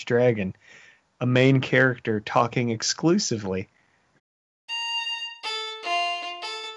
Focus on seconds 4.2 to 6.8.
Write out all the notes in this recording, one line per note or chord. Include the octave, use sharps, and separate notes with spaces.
A#5
A4
F4
A4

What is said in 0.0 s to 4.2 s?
Dragon a main character talking exclusively